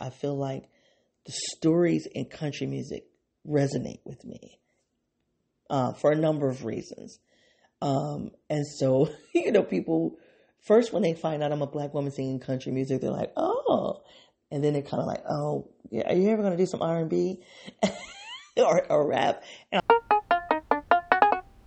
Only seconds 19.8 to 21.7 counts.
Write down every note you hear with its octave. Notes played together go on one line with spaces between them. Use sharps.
A#4
G#4
F4
D#4
D4
F4
F#4
G#4
F#4